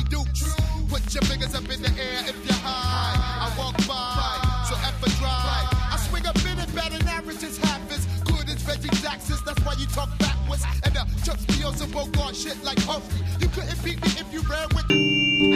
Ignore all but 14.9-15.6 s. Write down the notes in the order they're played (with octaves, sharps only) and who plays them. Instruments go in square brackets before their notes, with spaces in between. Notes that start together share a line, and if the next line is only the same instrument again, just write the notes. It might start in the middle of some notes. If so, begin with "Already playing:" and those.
Already playing: [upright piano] C3 D#3 G3 D4 [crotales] D7 F7
[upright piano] G3 D4